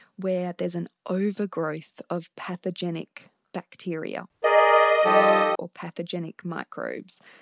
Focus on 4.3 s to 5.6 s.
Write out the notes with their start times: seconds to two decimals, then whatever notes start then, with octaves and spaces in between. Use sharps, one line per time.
4.44 G#4 A#4 D5 D#5
5.05 F3 G3 D#4 G4 A4